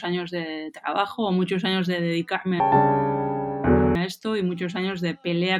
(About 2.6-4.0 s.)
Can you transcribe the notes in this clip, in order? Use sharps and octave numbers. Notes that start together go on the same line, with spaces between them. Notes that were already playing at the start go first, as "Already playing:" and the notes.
Already playing: C#3 G3 C#5 G5 A5
C#3 G3 D4 A5
E2 D3 F#3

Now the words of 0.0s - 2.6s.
años de trabajo, muchos años de dedicarme